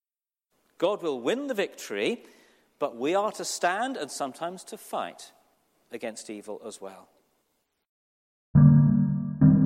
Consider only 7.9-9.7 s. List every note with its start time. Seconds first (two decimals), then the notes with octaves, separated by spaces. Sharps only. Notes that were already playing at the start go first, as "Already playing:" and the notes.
8.55 D3 G3 A#3
9.41 D#3 G3 C4